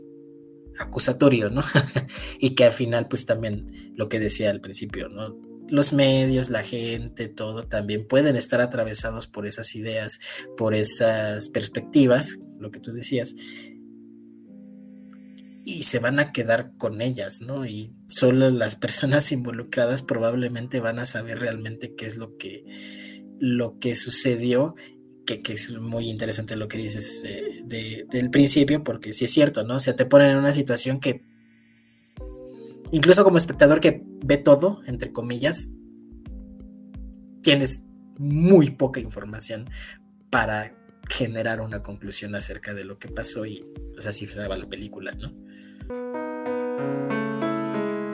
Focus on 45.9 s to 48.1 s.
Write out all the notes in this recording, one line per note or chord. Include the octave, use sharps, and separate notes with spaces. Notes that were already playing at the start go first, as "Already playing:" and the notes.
Already playing: B3
D#4
B3
C#3
A3
E4
G#3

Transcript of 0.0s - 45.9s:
acusatorio, ¿no? y que al final, pues también lo que decía al principio, ¿no? Los medios, la gente, todo también pueden estar atravesados por esas ideas, por esas perspectivas, lo que tú decías, y se van a quedar con ellas, ¿no? Y solo las personas involucradas probablemente van a saber realmente qué es lo que, lo que sucedió que, es muy interesante lo que dices eh, del principio, porque sí es cierto, ¿no? O sea, te ponen en una situación que, incluso como espectador que ve todo, entre comillas, tienes muy poca información para generar una conclusión acerca de lo que pasó y, o sea, así se va la película, ¿no?